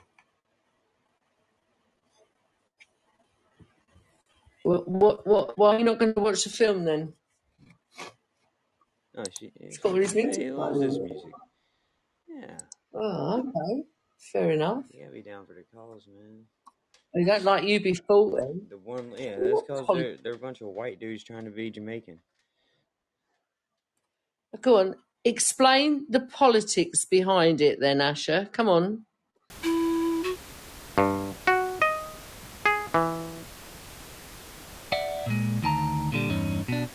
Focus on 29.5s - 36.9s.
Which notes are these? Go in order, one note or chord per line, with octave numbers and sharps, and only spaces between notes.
E4
F#4
G2
F#4
D#5
G#4
E3
D5 E5 F#5
A#2 G#3
D2 D#3 A5 A#5
A#2 D3 G3
E2 G2 C#4 D#4
B2 D4